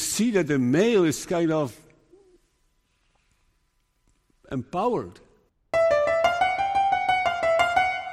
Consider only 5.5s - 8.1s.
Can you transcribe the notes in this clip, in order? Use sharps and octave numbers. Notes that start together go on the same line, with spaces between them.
E5
D5
E5
F5
F#5
G5
G5
F#5
F#5
F5
E5
F5
F#5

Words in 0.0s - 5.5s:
see that the male is kind of empowered